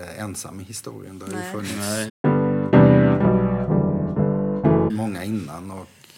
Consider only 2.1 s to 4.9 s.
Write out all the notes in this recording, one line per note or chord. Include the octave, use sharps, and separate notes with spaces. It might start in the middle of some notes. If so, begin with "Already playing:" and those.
G2 D3 G3 B3
E2 C3 G3 B3 D4
B1 B2 G3
F#1 E2 D3 G3
G1 G2 D3
F#1 F#2 E3 A3